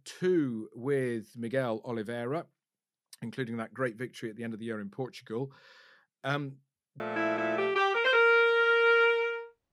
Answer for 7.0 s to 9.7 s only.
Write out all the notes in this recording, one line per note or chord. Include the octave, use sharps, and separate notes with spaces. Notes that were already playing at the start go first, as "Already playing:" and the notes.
Already playing: A#2 F3 A3
E4
E4
G4
G4
A#4
C5
A#4